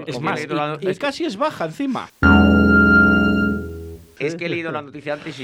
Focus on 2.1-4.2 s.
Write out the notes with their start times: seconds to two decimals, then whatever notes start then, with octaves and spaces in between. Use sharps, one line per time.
2.23 B1 E2 G#3 C#4 F6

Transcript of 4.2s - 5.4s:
Es que he leído la noticia antes y...